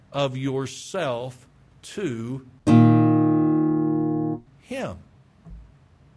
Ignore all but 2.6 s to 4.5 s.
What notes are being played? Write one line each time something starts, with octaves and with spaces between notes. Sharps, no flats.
A#2 D#3 D#4